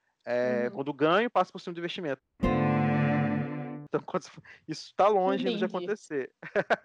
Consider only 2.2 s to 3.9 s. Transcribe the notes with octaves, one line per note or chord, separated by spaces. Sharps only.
G#2 D3 A3 B3 F4 C5